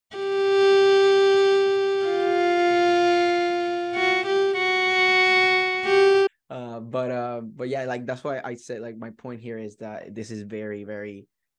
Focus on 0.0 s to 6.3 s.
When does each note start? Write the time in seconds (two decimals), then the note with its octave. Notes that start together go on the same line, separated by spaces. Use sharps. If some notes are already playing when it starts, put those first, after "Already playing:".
0.17 G4
2.06 F4
3.95 F#4
4.27 G4
4.58 F#4
5.85 G4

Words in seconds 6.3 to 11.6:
uh but uh but yeah like that's why i said like my point here is that this is very very